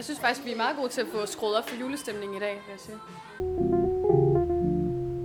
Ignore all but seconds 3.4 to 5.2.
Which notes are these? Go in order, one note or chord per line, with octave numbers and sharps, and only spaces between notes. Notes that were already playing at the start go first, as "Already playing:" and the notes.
Already playing: E2 F#4
C#3 F3 G#3 C4 F4
F4
D#2 F#4
G#4
C#3 E3 F4 G4
D#2 F4
F4
D3 F3 A3 D4
C3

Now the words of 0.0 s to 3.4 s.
Jeg synes faktisk, vi er meget gode til at få skruet op for julestemningen i dag, vil jeg sige.